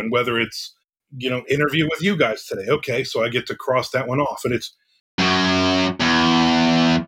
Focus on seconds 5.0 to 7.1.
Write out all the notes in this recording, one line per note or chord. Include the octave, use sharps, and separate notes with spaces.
F#2 F#3
E2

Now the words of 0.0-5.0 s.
And whether it's you know interview with you guys today okay so i get to cross that one off. And it's